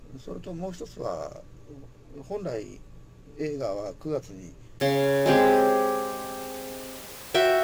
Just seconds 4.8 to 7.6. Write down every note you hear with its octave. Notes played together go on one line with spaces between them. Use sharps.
C#3 C6
G#3 C4 G4 G#4
F#4 E5 G5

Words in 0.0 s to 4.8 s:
それともう一つは本来 映画は9月に